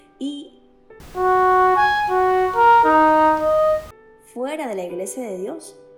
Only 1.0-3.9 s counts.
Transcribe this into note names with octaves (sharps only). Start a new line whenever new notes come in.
F#4
G#5
F#4
A#4
D#4
D#5